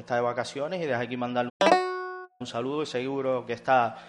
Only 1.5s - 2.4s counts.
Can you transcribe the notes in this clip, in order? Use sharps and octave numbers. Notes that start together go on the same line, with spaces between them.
G3
E4
F#4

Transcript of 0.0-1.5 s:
está de vacaciones y desde aquí mandarle